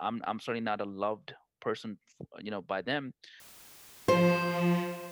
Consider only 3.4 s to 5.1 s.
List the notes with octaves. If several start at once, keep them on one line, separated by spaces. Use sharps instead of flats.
F3 C5